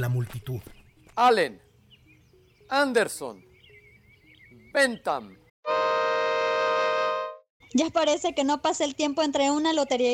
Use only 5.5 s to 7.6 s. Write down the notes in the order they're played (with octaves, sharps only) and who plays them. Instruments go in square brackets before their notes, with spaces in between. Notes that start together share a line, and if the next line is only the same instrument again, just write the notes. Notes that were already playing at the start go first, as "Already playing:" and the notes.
[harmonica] A#4 C5 D#5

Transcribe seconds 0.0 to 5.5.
la multitud. Allen. Anderson. Bentham.